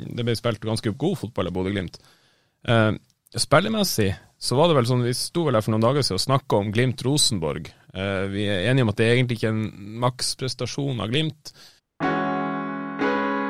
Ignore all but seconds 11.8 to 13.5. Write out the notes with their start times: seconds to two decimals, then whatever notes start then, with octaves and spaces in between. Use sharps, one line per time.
12.00 E3 G#3 C#4 F#4
12.99 G#3 C#4 G#4 B4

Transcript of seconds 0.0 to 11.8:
det ble spilt ganske god fotball av Bodø-Glimt. Uh, spillemessig så var det vel sånn, vi sto vel her for noen dager siden og snakka om Glimt-Rosenborg. Uh, vi er enige om at det er egentlig ikke er en maksprestasjon av Glimt,